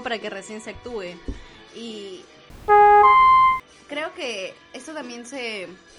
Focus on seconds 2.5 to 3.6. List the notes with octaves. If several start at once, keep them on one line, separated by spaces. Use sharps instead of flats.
G#4
C6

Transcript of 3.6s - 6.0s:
creo que esto también se,